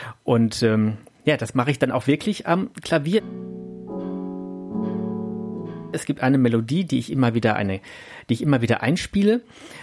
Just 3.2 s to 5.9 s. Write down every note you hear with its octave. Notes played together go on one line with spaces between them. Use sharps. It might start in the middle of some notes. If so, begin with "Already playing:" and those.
Already playing: B2 F#3 A3
F#3 C#4 E4 G#4
A2 F#3 A3 E4 G#4
E3 B3 E4 G#4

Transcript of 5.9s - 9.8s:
Es gibt eine Melodie, die ich immer wieder eine, die ich immer wieder einspiele